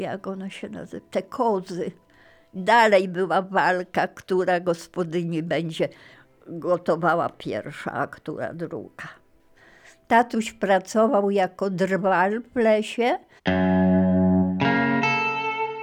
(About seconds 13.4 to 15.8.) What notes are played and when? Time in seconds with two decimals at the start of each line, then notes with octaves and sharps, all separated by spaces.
13.47 F#2
14.61 C#3 A#3
15.03 A4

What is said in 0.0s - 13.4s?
jak one się nazywa, te kozy. Dalej była walka, która gospodyni będzie gotowała pierwsza, a która druga. Tatuś pracował jako drwal w lesie,